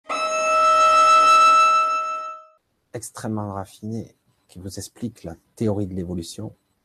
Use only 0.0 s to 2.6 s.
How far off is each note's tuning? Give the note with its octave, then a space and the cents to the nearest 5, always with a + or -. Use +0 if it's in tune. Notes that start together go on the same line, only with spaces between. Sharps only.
D#5 +15 E6 +0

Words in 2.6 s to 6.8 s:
extrêmement raffinés, qui vous expliquent la théorie de l'évolution,